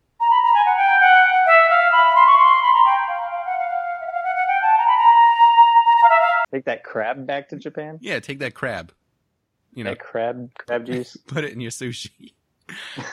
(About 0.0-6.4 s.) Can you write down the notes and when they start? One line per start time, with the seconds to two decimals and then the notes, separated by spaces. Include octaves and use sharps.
0.20 A#5
0.31 B5
0.43 A#5
0.54 G#5
0.66 F#5
0.77 G5
1.01 F#5
1.46 E5
1.70 F5
1.92 B5
2.16 C6
2.27 C#6
2.38 C6
2.63 B5
2.74 A#5
2.85 G5
3.08 F5
3.31 F5
3.46 F#5
3.58 F5
4.01 E5
4.07 F#5
4.12 F5
4.24 F#5
4.36 F#5
4.48 G5
4.62 A5
4.78 A#5
4.88 B5
4.97 A#5
5.85 A#5
5.97 A#5
6.03 F5
6.09 E5
6.21 F5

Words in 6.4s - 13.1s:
Take that crab back to Japan. Yeah, take that crab. You know, That crab crab juice. put it in your sushi.